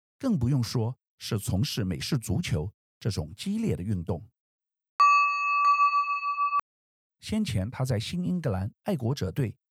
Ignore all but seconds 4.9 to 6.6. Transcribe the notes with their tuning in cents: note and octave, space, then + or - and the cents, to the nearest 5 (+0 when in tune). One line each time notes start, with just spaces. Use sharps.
D6 -30
D6 -40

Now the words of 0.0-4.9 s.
更不用说是从事美式足球这种激烈的运动。